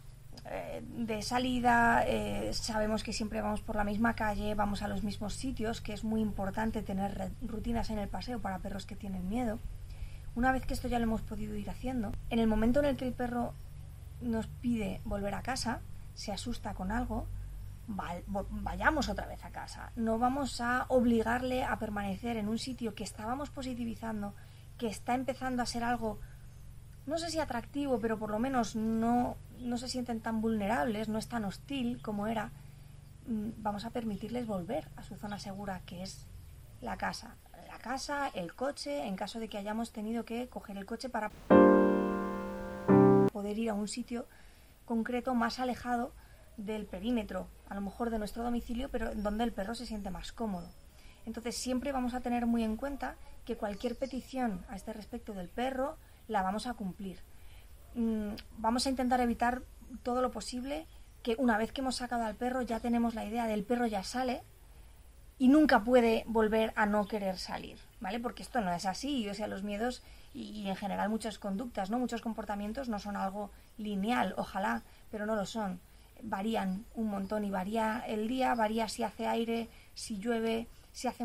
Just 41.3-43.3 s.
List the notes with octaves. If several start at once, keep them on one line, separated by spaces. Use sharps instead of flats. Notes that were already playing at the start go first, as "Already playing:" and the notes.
G3 A#3 D4 F4 C5
C3 G3 D4 G4